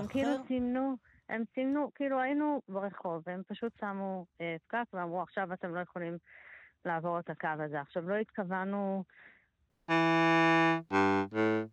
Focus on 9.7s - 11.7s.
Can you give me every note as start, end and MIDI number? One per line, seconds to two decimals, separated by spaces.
9.90 10.74 52
10.92 11.21 43
11.34 11.61 45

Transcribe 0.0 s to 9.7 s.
הם כאילו סימנו, הם סימנו, כאילו היינו ברחוב, והם פשוט שמו אה, פקק ואמרו, עכשיו אתם לא יכולים לעבור את הקו הזה. עכשיו, לא התכוונו,